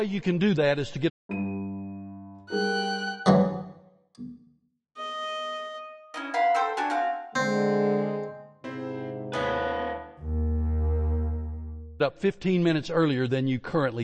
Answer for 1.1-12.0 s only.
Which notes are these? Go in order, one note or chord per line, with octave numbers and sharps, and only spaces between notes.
G2 G3 D#7
G3 G#4 A#4 G5 F#6
E3 F#3 G3
D#5
C#4 E4 D#5
F5 F#5 B5 C6
A4 C5 G5 E6
D4 F#4 G#5
C4 F#4 F5
D3 G#3 C4
G#2 C3 C4 E4 C5
D#2 G#3 B3 E4 B4 C#5 E5 F5
D#2 A#3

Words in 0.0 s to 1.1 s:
you can do that is to get